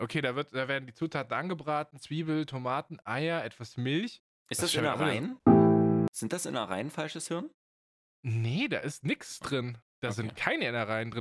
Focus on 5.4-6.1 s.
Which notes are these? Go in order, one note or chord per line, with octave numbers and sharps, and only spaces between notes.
A2 E3 G4